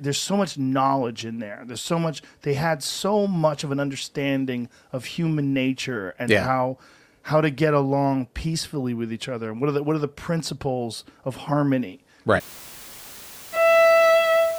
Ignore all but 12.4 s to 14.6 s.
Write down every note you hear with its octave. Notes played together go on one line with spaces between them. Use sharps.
E5